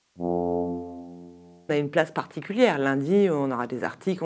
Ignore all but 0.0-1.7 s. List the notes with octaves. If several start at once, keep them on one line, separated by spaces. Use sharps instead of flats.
F2